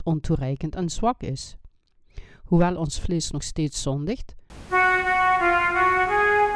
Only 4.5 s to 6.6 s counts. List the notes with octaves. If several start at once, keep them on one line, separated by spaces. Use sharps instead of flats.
F#4
F#4
F4
F#4
G#4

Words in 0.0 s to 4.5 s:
ontoereikend en zwak is. Hoewel ons vlees nog steeds zondigt,